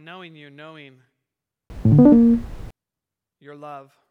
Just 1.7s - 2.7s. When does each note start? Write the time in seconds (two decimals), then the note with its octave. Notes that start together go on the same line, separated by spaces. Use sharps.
1.85 A2
1.92 D3
1.99 B3
2.05 D4
2.12 A#3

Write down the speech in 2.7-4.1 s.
your love